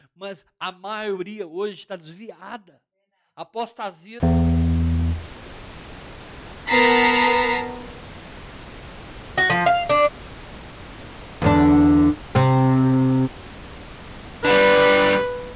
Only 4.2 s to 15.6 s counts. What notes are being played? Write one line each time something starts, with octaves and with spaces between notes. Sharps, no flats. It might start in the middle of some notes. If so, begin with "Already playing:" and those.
E2
B3 A#4 A5 A#5 B6 C7
F#4
F3
F5
D4
E2 D3 D4
C3 C4
D3 G3 B4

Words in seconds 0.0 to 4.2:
mas a maioria hoje está desviada. A apostasia